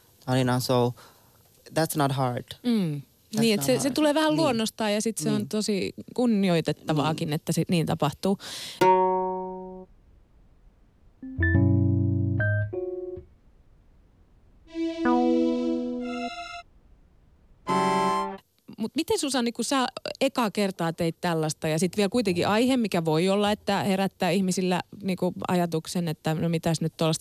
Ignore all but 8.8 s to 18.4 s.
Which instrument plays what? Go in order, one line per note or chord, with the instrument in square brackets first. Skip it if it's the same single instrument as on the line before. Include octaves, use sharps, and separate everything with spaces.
[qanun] F#3
[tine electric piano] C4
F2 E4 A6
G2 B2 F#3 C#4 E4
G#2 D#5 G6
F4 F#4 C#5
[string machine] E4
[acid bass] B3
[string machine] F5 E6
[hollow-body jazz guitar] C#3 F#3 [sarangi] G3 [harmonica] E4 C6 [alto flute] A5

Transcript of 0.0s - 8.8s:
tarinaan. So that's not hard. Mm. Niin, että se, se tulee vähän Niin. luonnostaan ja sitten se on Niin. tosi kunnioitettavaakin, että sit niin tapahtuu.